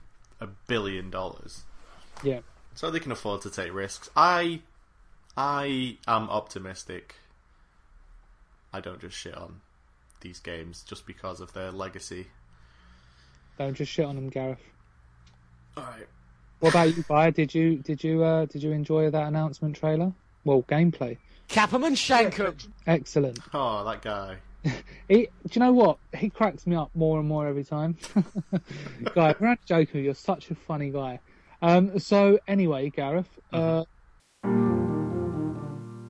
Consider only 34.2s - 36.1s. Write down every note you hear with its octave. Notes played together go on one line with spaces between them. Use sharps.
A#2 G3 D4
F2 F3
D#2 D#3
F2 F3
D#2 D#3
D3